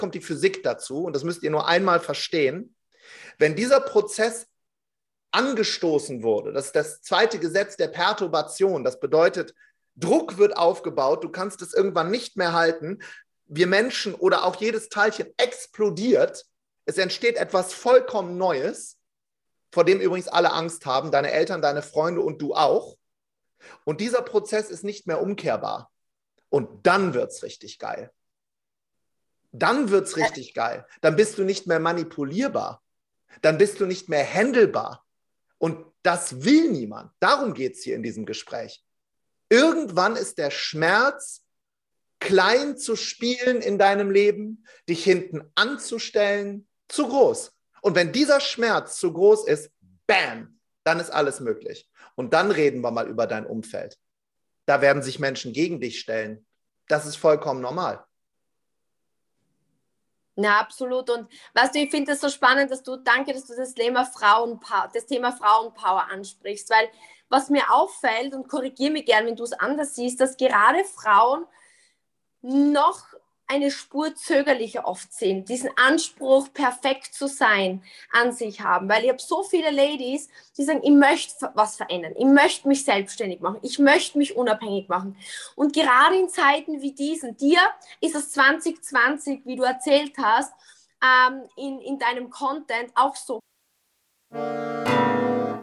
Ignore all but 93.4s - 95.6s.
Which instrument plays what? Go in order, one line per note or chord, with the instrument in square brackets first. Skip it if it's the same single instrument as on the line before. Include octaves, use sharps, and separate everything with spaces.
[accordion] D3 A#3
[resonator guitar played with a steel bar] A2 C#3 [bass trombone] B3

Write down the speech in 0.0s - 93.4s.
kommt die Physik dazu, und das müsst ihr nur einmal verstehen. Wenn dieser Prozess angestoßen wurde. Das ist das zweite Gesetz der Perturbation. Das bedeutet, Druck wird aufgebaut, du kannst es irgendwann nicht mehr halten. Wir Menschen oder auch jedes Teilchen explodiert. Es entsteht etwas vollkommen Neues, vor dem übrigens alle Angst haben, deine Eltern, deine Freunde und du auch. Und dieser Prozess ist nicht mehr umkehrbar. Und dann wird es richtig geil. Dann wird es richtig geil. Dann bist du nicht mehr manipulierbar. Dann bist du nicht mehr handelbar. Und das will niemand. Darum geht es hier in diesem Gespräch. Irgendwann ist der Schmerz, klein zu spielen in deinem Leben, dich hinten anzustellen, zu groß. Und wenn dieser Schmerz zu groß ist, bam, dann ist alles möglich. Und dann reden wir mal über dein Umfeld. Da werden sich Menschen gegen dich stellen. Das ist vollkommen normal. Ja, absolut. Und weißt du, ich finde es so spannend, dass du, danke, dass du das Thema Frauenpower, das Thema Frauenpower ansprichst, weil was mir auffällt, und korrigiere mich gern, wenn du es anders siehst, dass gerade Frauen noch eine Spur zögerlicher oft sind, diesen Anspruch, perfekt zu sein, an sich haben. Weil ich habe so viele Ladies, die sagen, ich möchte was verändern, ich möchte mich selbstständig machen, ich möchte mich unabhängig machen. Und gerade in Zeiten wie diesen, dir ist es 2020, wie du erzählt hast, ähm, in, in deinem Content auch so